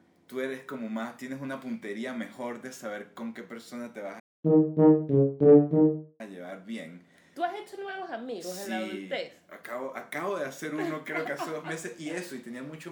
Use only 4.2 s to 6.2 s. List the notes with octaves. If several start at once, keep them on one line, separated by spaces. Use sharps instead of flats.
D#3
D#3
C#3
D3
D#3